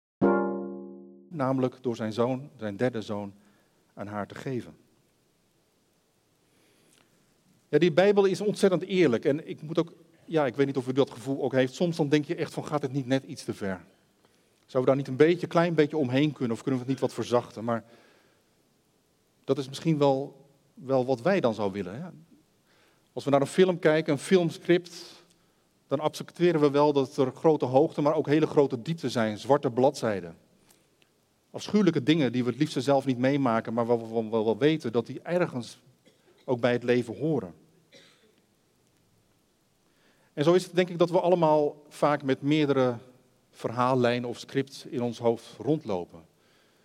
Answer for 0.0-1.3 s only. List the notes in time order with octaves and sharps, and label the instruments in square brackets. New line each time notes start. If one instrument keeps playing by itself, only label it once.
[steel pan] G3 C#4 F4 A#4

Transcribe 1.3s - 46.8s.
Namelijk door zijn zoon, zijn derde zoon, aan haar te geven. Ja, die Bijbel is ontzettend eerlijk. En ik moet ook, ja, ik weet niet of u dat gevoel ook heeft. Soms dan denk je echt van, gaat het niet net iets te ver? Zouden we daar niet een beetje, klein beetje omheen kunnen? Of kunnen we het niet wat verzachten? Maar dat is misschien wel, wel wat wij dan zouden willen. Als we naar een film kijken, een filmscript, dan accepteren we wel dat er grote hoogte, maar ook hele grote diepte zijn, zwarte bladzijden. Afschuwelijke dingen die we het liefst zelf niet meemaken, maar waar we wel weten dat die ergens ook bij het leven horen. En zo is het denk ik dat we allemaal vaak met meerdere verhaallijnen of scripts in ons hoofd rondlopen.